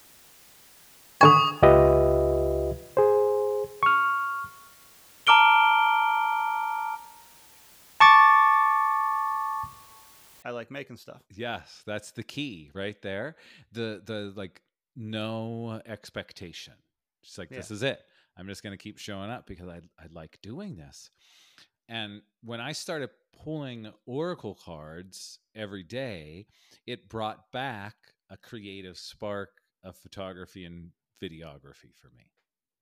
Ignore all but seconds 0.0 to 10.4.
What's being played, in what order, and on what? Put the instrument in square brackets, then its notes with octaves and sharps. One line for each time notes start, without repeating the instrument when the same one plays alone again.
[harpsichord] D3 G#5 [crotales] C#6 D#6
[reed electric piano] C#2 F4 G4 B4 D#5 E5
G#4 C5
C#6 F6
[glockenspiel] A5 A#5 D6 F6 D7 G7
[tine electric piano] A5 C#6 D6 A6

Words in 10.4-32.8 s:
I like making stuff. Yes, that's the key right there. The the like no expectation. Just like yeah. this is it. I'm just going to keep showing up because I I like doing this. And when I started pulling oracle cards every day, it brought back a creative spark of photography and videography for me